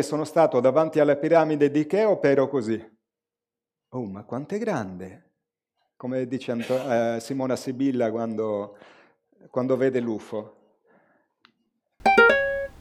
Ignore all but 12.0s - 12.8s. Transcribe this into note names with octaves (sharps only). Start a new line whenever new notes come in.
G5
A#4
C#5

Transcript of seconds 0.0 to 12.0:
sono stato davanti alla piramide di Cheope ero così. Oh, ma quanto è grande! Come dice Anto- eh, Simona Sibilla quando quando vede l'UFO.